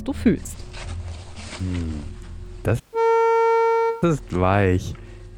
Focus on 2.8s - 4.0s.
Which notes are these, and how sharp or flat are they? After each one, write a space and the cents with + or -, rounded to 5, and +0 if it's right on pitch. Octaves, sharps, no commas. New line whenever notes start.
A#4 -35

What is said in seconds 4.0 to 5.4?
ist weich.